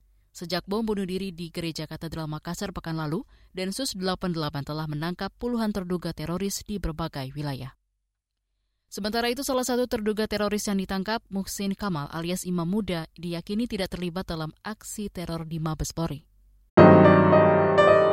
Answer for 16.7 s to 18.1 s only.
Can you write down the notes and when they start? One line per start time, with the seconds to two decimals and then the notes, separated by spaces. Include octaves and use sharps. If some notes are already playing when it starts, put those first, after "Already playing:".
16.77 G2 D#3 F#3 A3 C4 D#5
17.05 D5
17.32 D#5
17.78 D5
17.87 D#5